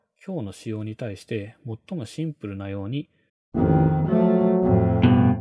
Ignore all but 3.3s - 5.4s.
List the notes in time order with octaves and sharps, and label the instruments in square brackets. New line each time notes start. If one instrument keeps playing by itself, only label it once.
[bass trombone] A1 [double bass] F2 D#3
[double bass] F3 A3 [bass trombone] F#3
[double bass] F2 A2
[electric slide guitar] G2 B2